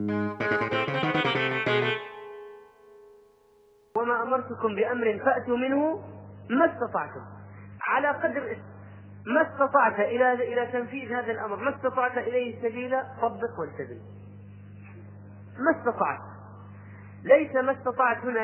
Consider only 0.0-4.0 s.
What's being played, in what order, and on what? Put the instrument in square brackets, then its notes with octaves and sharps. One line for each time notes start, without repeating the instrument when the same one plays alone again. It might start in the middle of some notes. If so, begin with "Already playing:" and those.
Already playing: [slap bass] G#2
[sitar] G#3
[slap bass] A2 [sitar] G#3
[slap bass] G#2
A2
[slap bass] A2 [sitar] C4
[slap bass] C#3
[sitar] C4
[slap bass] D#3 [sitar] B3
[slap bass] D#3 [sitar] B3
[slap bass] C3 [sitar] A#3
[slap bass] C3 [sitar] A3
[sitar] A3
[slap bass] B2 [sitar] G#3
[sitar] A3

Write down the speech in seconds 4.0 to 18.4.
وما أمرتكم بأمر فأتوا منه ما استطعتم. على قدر ما استطعت إلى إلى تنفيذ هذا الأمر ما استطعت إليه سبيلا طبق والتزم ما استطعت. ليس ما استطعت هنا